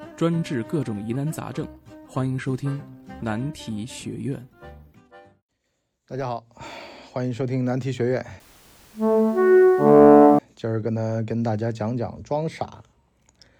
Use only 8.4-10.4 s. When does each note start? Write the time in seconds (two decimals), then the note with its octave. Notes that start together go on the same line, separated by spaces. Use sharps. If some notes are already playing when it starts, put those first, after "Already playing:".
8.96 A3
9.33 F#4
9.80 D3 A3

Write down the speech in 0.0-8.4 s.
专治各种疑难杂症，欢迎收听难题学院。大家好，欢迎收听难题学院。